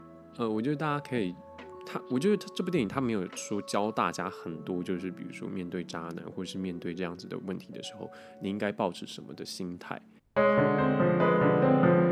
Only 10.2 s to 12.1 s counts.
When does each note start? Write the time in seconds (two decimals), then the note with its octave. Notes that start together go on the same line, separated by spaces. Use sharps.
10.36 G#3 C#5
10.57 D3
10.78 C4 C5
11.00 F3
11.20 G#3 B4
11.41 D3
11.62 C4
11.83 F3